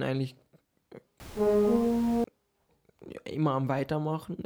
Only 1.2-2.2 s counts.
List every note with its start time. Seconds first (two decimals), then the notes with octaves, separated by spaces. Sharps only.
1.37 G#3
1.67 A#3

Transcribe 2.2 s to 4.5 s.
ja, immer am Weitermachen.